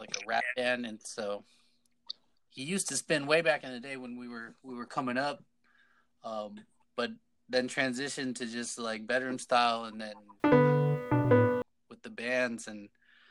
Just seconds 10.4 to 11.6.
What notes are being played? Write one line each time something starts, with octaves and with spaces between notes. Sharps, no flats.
D4
D3 B3
B2 D4
B2
A2 B3